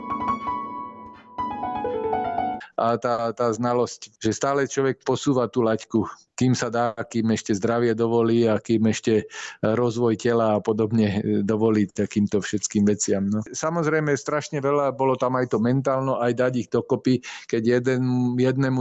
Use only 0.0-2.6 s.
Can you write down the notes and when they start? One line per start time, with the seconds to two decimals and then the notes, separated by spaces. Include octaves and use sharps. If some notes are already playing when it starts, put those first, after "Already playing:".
Already playing: B5 C#6
0.10 C#6
0.20 B5
0.28 C#6
0.47 B5
1.38 B5
1.51 G#5
1.63 F#5
1.75 G#5
1.84 B4
1.94 A4
2.04 A4
2.13 F#5
2.24 F5
2.38 F#5